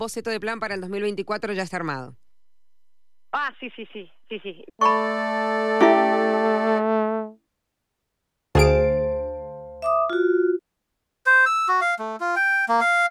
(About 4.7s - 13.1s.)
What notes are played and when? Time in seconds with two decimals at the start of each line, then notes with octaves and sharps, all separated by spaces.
4.81 A3 A4 D5 B5 C#6
5.81 C#4 E4 G4 E5
8.55 D2 G#4 C5 F5 A5 D7
9.82 E5 D6 D#6
10.10 F4 F#4
11.26 C5
11.46 E6
11.68 F#4
11.81 F5
11.99 A3
12.20 F4
12.36 G5
12.69 A#3
12.81 F5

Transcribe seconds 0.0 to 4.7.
boceto de plan para el 2024 ya está armado. Ah, sí, sí, sí, sí, sí.